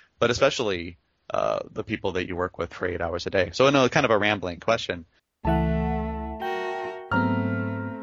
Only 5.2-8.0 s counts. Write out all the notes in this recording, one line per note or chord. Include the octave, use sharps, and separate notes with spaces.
C#2 E3 A3 E5 F#5 A5
F#4 A#4 G5
G#2 F#3 A3 B3 C4 A#5 F6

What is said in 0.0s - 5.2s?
but especially uh, the people that you work with for eight hours a day. So I know kind of a rambling question